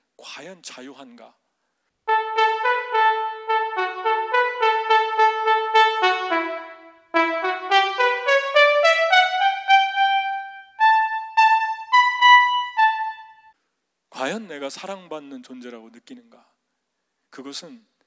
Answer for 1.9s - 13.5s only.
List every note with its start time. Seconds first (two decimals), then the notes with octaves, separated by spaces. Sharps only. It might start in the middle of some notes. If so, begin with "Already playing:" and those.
2.08 A4
2.36 A4
2.64 B4
2.93 A4
3.49 A4
3.77 F#4
4.05 A4
4.33 B4
4.61 A4
4.89 A4
5.18 A4
5.45 A4
5.74 A4
6.02 F#4
6.31 E4
7.15 E4
7.43 F#4
7.71 G4
7.99 B4
8.27 C#5
8.55 D5
8.84 E5
9.11 F#5
9.40 G5
9.68 G5
9.96 G5
10.80 A5
11.37 A5
11.92 B5
12.21 B5
12.77 A5